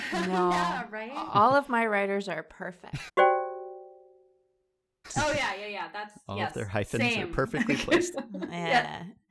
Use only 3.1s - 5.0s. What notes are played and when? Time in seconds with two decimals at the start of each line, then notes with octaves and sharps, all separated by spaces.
3.17 F#4 G4 C5 D5 G5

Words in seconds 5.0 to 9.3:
Oh yeah, yeah, yeah. That's all yes, of their hyphens same. are perfectly placed. yeah,